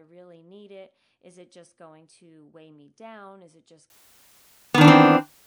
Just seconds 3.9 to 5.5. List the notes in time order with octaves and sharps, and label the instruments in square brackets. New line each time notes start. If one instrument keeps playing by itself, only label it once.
[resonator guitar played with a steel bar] B3
D#3
D4
E3
C4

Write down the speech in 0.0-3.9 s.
really need it? Is it just going to weigh me down? Is it just